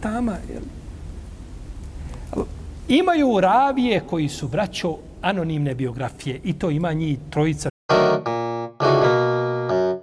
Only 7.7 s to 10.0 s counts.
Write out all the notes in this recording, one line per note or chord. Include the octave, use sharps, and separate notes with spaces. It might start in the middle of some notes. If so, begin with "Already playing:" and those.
D3 D#3 F#3 A3 A#4
A#2
C#2 D3 E3 F#4
B2 A#3
F#2